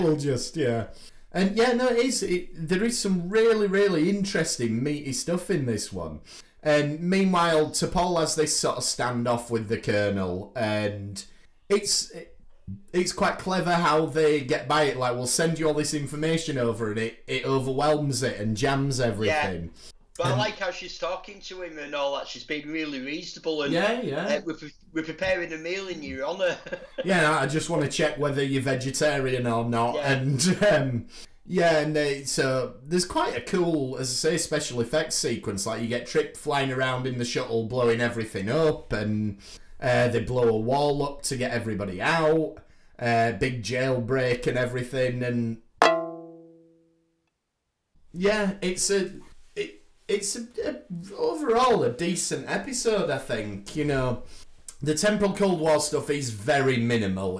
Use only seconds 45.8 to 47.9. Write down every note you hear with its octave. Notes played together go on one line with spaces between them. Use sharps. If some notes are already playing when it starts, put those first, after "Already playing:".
E3 F4 E5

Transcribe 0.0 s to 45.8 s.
we'll just yeah. And yeah, no, it is. It, there is some really, really interesting meaty stuff in this one. And meanwhile, T'Pol has this sort of standoff with the Colonel, and it's it's quite clever how they get by it. Like, we'll send you all this information over, and it, it overwhelms it and jams everything. Yeah. But I like how she's talking to him and all that. She's being really reasonable and Yeah, yeah. uh, we're, pre- we're preparing a meal in your honour. Yeah, I just want to check whether you're vegetarian or not, Yeah. and um, yeah, and uh, so there's quite a cool, as I say, special effects sequence. Like you get Trip flying around in the shuttle, blowing everything up, and uh, they blow a wall up to get everybody out. Uh, big jailbreak and everything, and